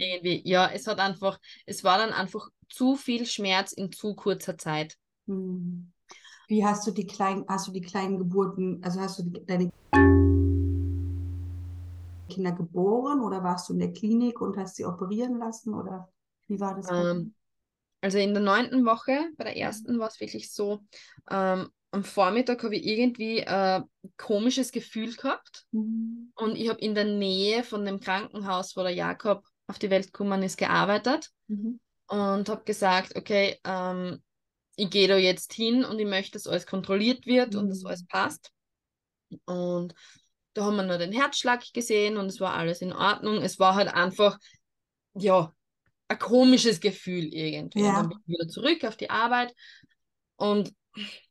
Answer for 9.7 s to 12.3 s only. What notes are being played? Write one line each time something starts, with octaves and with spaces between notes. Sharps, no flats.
F2 C#4 G4 A6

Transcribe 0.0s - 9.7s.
Irgendwie, ja, es hat einfach, es war dann einfach zu viel Schmerz in zu kurzer Zeit. Mhm. Wie hast du die kleinen, hast du die kleinen Geburten, also hast du die, deine